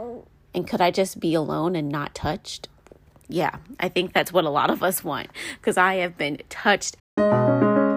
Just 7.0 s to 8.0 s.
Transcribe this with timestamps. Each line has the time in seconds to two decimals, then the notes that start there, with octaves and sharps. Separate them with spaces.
7.17 G#3 D#5
7.32 B2
7.47 C#4
7.61 G#3
7.76 C#4